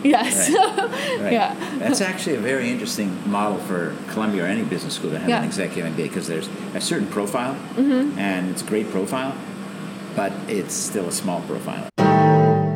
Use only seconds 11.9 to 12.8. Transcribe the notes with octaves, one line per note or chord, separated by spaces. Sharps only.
A2 D#3 G3 A3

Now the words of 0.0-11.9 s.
Yes. Right. Yeah. That's actually a very interesting model for Columbia or any business school to have Yeah. an executive MBA because there's a certain profile, and it's a great profile, but it's still a small profile.